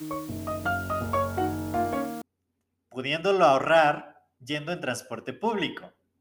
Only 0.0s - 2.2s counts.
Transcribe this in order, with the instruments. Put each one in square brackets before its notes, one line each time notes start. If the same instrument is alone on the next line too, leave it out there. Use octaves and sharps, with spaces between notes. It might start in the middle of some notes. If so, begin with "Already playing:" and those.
Already playing: [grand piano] D#3
C#5 C#6
F#1
D#5 D#6
F#2 F5 F6
D#5 D#6
F#1
C#5 C#6
D#3 F#4 F#5
A#3 F4 F5
C#4 C#5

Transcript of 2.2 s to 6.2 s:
pudiéndolo ahorrar yendo en transporte público,